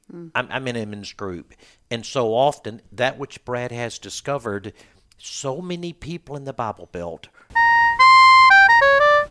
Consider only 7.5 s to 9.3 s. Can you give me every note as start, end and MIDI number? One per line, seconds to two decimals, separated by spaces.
7.56 7.91 82
7.99 8.49 84
8.50 8.66 79
8.69 8.78 82
8.82 8.99 73
9.00 9.19 74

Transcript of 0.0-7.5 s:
Mm. I'm, I'm in a men's group," and so often that which Brad has discovered, so many people in the Bible Belt